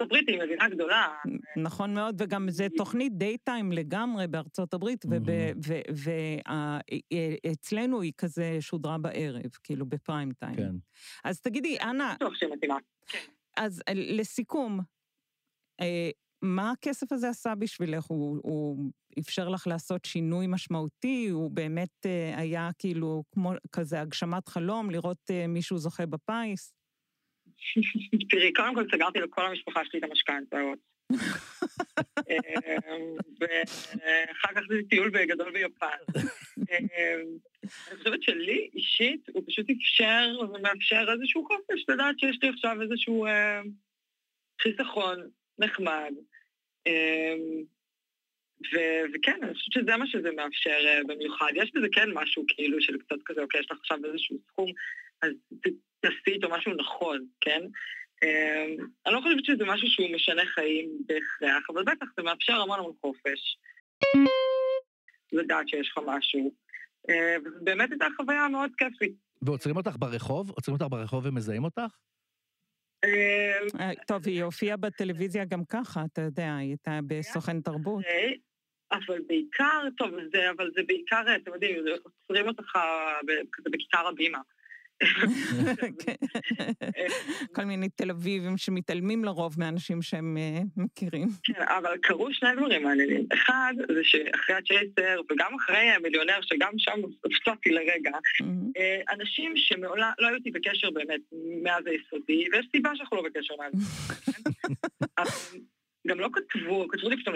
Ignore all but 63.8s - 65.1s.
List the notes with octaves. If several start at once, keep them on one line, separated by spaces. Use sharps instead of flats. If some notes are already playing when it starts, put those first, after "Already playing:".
C#5
C#4
C5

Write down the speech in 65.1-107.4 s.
לדעת שיש לך משהו. ובאמת הייתה חוויה מאוד כיפית. ועוצרים אותך ברחוב? עוצרים אותך ברחוב ומזהים אותך? טוב, היא הופיעה בטלוויזיה גם ככה, אתה יודע, היא הייתה בסוכן תרבות. אבל בעיקר, טוב, זה, אבל זה בעיקר, אתם יודעים, עוצרים אותך כזה בכיכר הבימה. כן. כל מיני תל אביבים שמתעלמים לרוב מאנשים שהם מכירים. כן, אבל קרו שני דברים מעניינים. אחד, זה שאחרי הצ'ייסר, וגם אחרי מיליונר, שגם שם הופתעתי לרגע, אנשים שמעולם לא היו איתי בקשר באמת מאז היסודי, ויש סיבה שאנחנו לא בקשר מאז. גם לא כתבו, כתבו לי פתאום